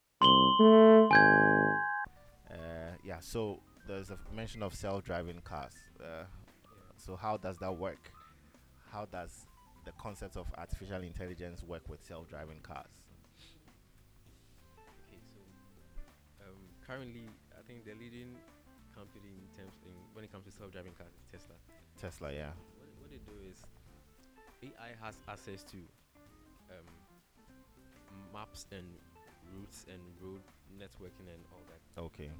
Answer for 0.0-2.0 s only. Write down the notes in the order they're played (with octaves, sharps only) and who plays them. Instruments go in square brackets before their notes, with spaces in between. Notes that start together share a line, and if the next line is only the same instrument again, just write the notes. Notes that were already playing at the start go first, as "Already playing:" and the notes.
[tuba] C2 [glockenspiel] C6 F#7 G7
[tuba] A3
[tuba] G#1 [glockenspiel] G#5 G6 G#6